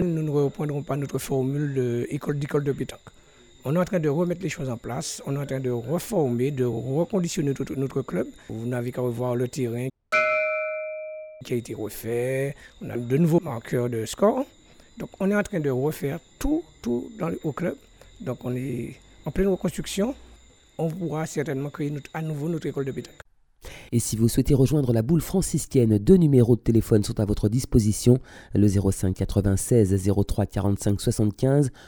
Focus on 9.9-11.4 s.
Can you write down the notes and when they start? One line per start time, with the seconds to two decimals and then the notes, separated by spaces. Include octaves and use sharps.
10.12 D#5 E6 F#6 C7 D7 D#7